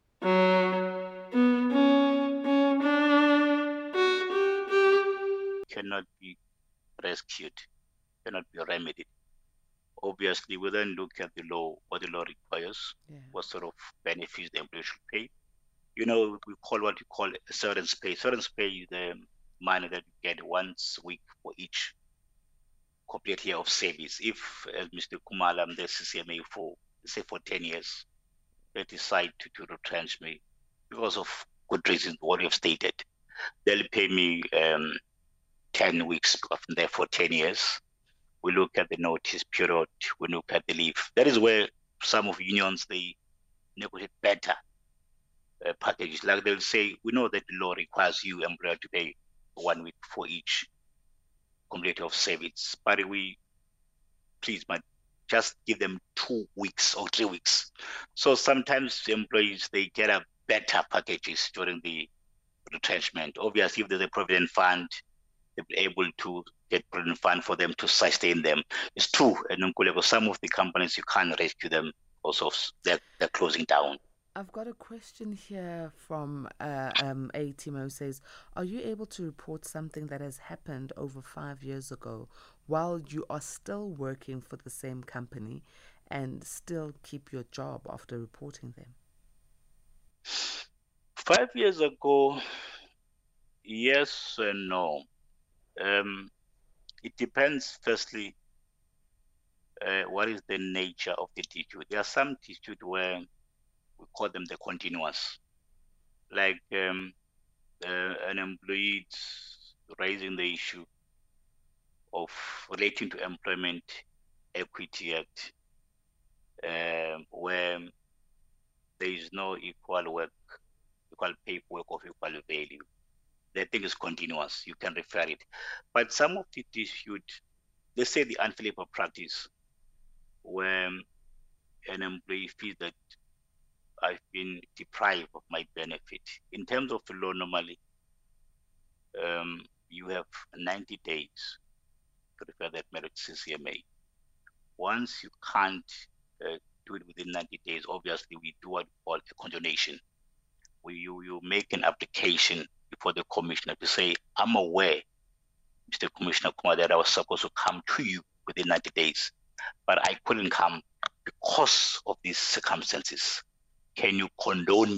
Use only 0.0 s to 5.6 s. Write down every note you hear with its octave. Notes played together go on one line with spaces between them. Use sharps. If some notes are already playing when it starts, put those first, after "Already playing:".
F#3
B3
C#4
C#4
D4
F#4
G4
G4